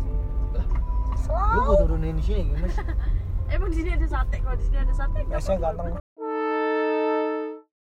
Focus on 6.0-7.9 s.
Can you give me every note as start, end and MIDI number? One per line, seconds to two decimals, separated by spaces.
6.20 7.56 63
6.20 7.56 69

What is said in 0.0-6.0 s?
Lah, lu Selalu. gua turunin di sini gimana sih? Emang di sini ada sate, kalau di sini ada sate Biasanya ganteng.